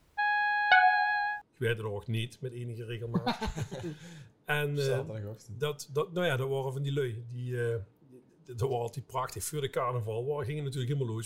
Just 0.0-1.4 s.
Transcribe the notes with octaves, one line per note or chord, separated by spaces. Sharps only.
G#5
F#5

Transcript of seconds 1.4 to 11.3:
Ik werkte er ook niet met enige regelmaat. en eh, Zaterdagochtend. dat, dat, nou ja, dat waren van die lui. Die, eh, die- dat was altijd prachtig. Voor de carnaval waar gingen natuurlijk helemaal los.